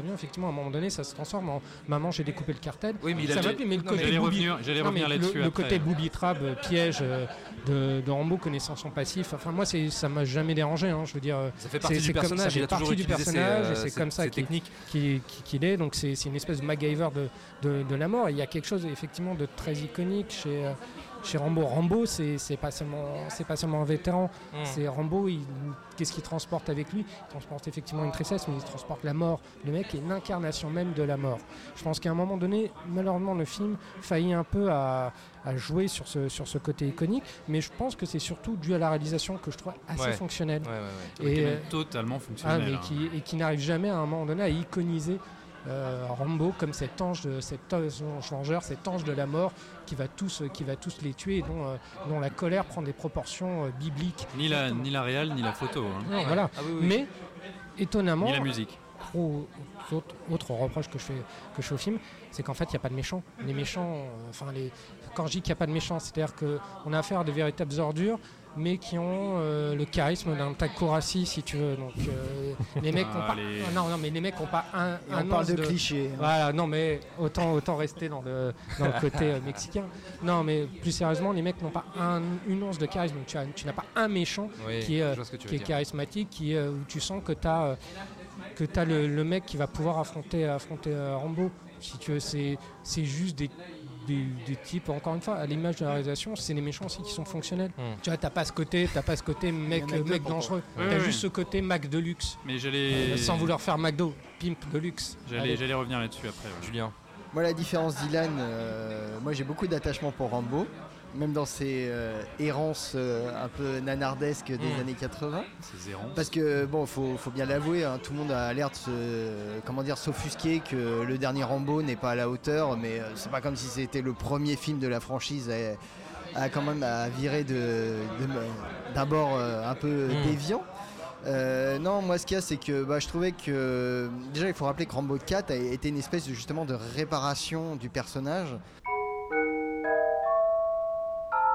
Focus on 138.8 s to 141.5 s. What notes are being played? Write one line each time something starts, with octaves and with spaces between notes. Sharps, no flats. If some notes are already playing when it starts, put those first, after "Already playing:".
G#4 F#5 B5 C#7
D#4 A#4 G5 F#6 C#7
A#4 D#5 E5 G5 B5 G#6
E5 C#6
C5 A5 A#5 E6 F6